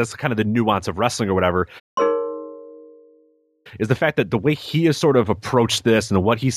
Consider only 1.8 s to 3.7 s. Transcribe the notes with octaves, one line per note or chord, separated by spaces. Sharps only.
D#4 G#4 A#4 C#5 C6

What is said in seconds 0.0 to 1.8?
That's kind of the nuance of wrestling or whatever.